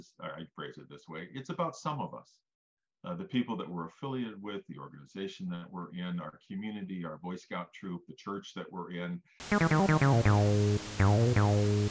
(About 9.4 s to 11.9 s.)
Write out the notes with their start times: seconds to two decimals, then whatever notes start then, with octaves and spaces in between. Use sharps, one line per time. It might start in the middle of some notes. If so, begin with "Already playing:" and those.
9.52 G#3
9.61 E3
9.71 D#3
9.80 G3
9.89 D#3
10.01 C#3
10.13 A#2
10.25 G#2
10.99 G2
11.08 G#2
11.17 A#2
11.27 B2
11.36 G#2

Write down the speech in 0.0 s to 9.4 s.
is, I phrase it this way, it's about some of us. Uh, the people that we're affiliated with, the organization that we're in, our community, our Boy Scout troop, the church that we're in,